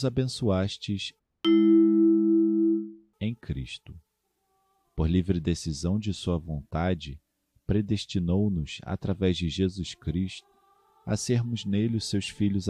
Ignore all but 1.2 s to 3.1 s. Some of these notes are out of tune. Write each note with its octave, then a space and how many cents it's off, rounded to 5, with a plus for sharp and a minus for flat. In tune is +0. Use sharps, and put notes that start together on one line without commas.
G#3 +0 E4 +0